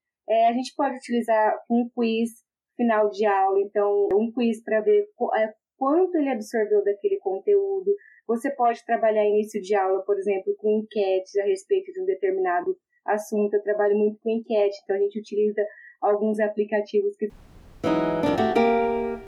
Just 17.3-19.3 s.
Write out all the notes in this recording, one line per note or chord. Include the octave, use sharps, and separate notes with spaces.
E3 F#3 G#3 D#4
F2 D#3 G3 D4
A3 F#4 G4
A#3 G4 A#4 F5